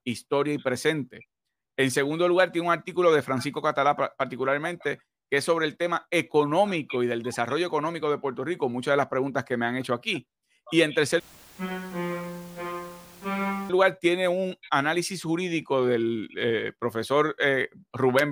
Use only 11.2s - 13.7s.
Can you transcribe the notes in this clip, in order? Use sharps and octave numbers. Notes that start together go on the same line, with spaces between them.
F#3
F3
F3
G3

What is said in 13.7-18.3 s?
lugar, tiene un análisis jurídico del eh, profesor eh, Rubén